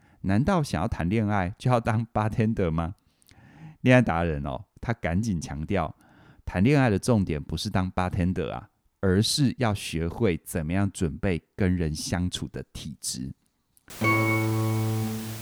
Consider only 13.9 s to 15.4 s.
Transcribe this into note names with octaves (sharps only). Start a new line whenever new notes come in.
A2 C#5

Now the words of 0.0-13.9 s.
难道想要谈恋爱就要当 bartender 吗？恋爱达人哦，他赶紧强调，谈恋爱的重点不是当 bartender 啊，而是要学会怎么样准备跟人相处的体质。